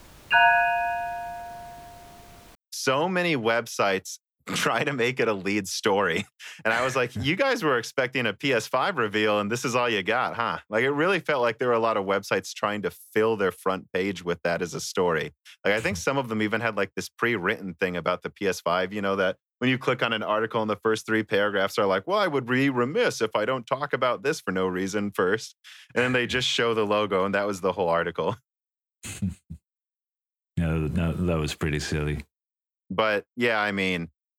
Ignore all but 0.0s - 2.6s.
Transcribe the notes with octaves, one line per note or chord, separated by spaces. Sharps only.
F5 A#5 F#6 G#6 D#7 F7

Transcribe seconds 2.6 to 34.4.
so many websites try to make it a lead story. And I was like, you guys were expecting a PS5 reveal and this is all you got, huh? Like it really felt like there were a lot of websites trying to fill their front page with that as a story. Like I think some of them even had like this pre-written thing about the PS5, you know, that when you click on an article and the first three paragraphs are like, well, I would be remiss if I don't talk about this for no reason first. And then they just show the logo and that was the whole article. yeah, no, that was pretty silly. But yeah, I mean,